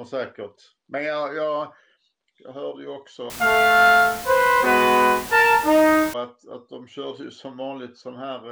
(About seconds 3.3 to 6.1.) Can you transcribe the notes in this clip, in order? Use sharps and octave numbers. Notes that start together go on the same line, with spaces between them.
A3 F5
B4 C5
G#3 B3 F#4 B4
A#4 A5
D#4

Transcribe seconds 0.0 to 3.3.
säkert. Men jag, jag, jag hörde ju också